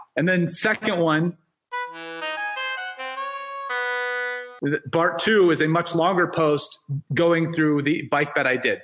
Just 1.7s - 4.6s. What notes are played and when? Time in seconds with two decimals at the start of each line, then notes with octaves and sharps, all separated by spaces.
1.73 B4
1.90 E3
2.21 D#4
2.37 G#5
2.56 C5
2.77 F#5
2.98 C4
3.17 C#5
3.70 B3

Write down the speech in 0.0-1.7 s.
And then second one